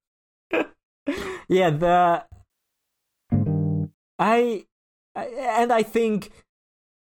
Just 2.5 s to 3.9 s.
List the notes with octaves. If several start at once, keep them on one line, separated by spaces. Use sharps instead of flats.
G#2 D3 A#3
G2 D#3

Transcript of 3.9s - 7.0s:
I, I and I think